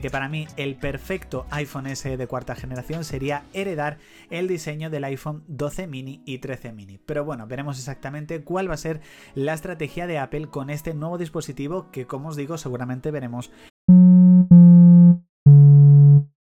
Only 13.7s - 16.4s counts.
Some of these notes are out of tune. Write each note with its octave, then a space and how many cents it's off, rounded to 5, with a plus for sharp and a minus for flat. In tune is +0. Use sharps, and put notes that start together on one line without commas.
F#3 -35
F3 -5
D3 -45